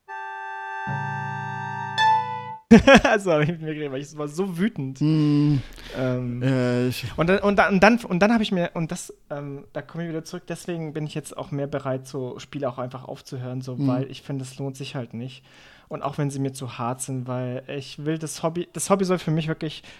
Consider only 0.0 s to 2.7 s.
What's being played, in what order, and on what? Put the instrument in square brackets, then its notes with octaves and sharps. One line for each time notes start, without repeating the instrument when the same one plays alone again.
[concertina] G4 A5
[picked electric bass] A2 C#3 G3 [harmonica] A#5
[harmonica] B4 [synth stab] A5